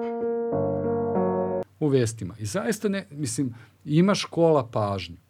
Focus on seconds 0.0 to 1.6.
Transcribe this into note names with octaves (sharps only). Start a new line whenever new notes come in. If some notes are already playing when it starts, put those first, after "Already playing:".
Already playing: A#3
A#3
G1
A#3
F#3